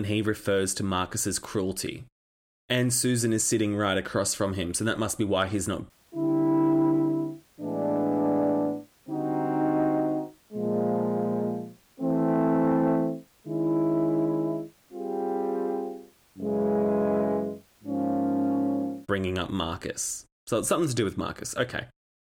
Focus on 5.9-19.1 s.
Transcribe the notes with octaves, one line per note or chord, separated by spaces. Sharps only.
D3 G3 C4 E4
A2 E3 G#3 B3 D4
D3 G3 C4 D#4 F#4
A#2 F3 G#3
E3 A3 C4
D#3 G#3 C#4 E4
G3 C4 F4 G#4
F#2 C#3 E3 G#3
G#2 F3 A#3 C#4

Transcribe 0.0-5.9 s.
he refers to Marcus's cruelty. And Susan is sitting right across from him, so that must be why he's not